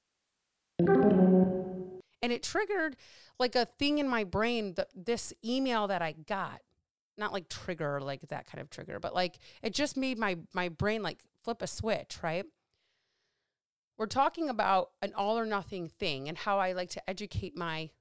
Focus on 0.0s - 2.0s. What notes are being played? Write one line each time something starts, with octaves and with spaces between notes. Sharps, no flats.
F3
G4
C4
G#3
F#3